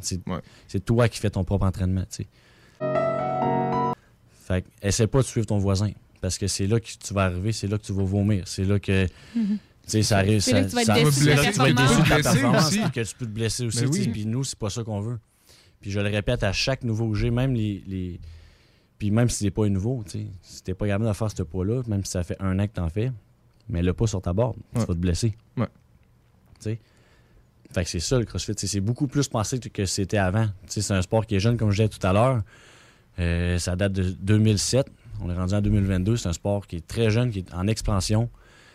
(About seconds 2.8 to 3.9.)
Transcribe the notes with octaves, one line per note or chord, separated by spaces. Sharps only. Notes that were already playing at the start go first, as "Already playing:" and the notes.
Already playing: C#3 F#3 A#3 D#5 E5
E5
F#5
C#3 F#3 A#3 A#5
B5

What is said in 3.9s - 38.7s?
Fait que, essaie pas de suivre ton voisin. Parce que c'est là que tu vas arriver, c'est là que tu vas vomir. C'est là que. Mhm. Tu sais, ça arrive. Ça- tu vas être ça- déçu de ta que tu vas être déçu de ta performance. aussi. puis que tu peux te blesser aussi. Ben oui. Puis nous, c'est pas ça qu'on veut. Puis je le répète à chaque nouveau j'ai, même les. les- puis même si c'est pas nouveau, tu sais, si t'es pas capable de faire ce poids-là, même si ça fait un an que t'en fais, mais le pas sur ta barre, tu vas te blesser. Ouais. Tu sais. Fait que c'est ça le CrossFit. C'est beaucoup plus pensé que c'était avant. Tu sais, C'est un sport qui est jeune, comme je disais tout à l'heure. Euh, ça date de 2007. On est rendu en 2022. C'est un sport qui est très jeune, qui est en expansion.